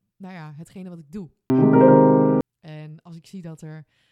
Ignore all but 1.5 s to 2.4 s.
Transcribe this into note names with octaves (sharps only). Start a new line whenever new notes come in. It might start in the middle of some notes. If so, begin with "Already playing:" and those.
Already playing: C3 G4
D#3 G#3
C3 A#4
C5
D#3 G#3 A#4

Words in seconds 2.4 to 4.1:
En als ik zie dat er